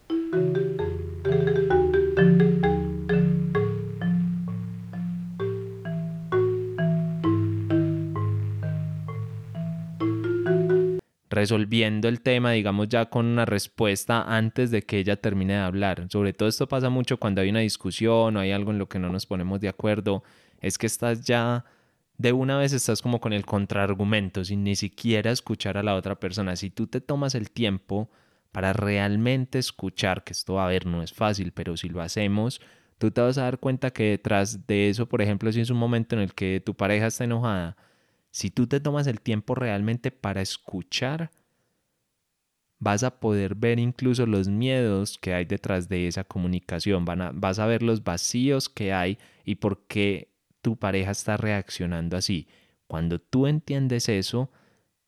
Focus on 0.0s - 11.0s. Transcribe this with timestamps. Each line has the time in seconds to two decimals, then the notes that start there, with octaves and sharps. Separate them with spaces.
0.10 E4
0.33 C#3 E3 F#4
0.55 G4
0.79 F2 G#4
1.25 C#3 G4
1.29 E3 G#4
1.40 G4
1.47 G#4
1.56 G4
1.70 D#2 F#4
1.94 G4
2.17 D3 F3 G4
2.40 G#4
2.63 D#2 G#4
3.09 D3 F3 G#4
3.55 A2 G#4
4.02 F3
4.48 A2
4.93 F3
5.40 A2 G4
5.85 E3
6.32 A2 F#4
6.78 E3
7.24 G#2 E4
7.70 D#3 E4
8.16 G#2
8.63 D#3
9.08 A2
9.55 E3
10.00 A2 E4
10.24 F4
10.46 E3 F#4
10.70 F#4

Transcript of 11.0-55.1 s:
resolviendo el tema, digamos ya con una respuesta antes de que ella termine de hablar. Sobre todo esto pasa mucho cuando hay una discusión o hay algo en lo que no nos ponemos de acuerdo. Es que estás ya de una vez estás como con el contraargumento sin ni siquiera escuchar a la otra persona. Si tú te tomas el tiempo para realmente escuchar, que esto a ver no es fácil, pero si lo hacemos, tú te vas a dar cuenta que detrás de eso, por ejemplo, si es un momento en el que tu pareja está enojada, si tú te tomas el tiempo realmente para escuchar, vas a poder ver incluso los miedos que hay detrás de esa comunicación, vas a ver los vacíos que hay y por qué tu pareja está reaccionando así. Cuando tú entiendes eso,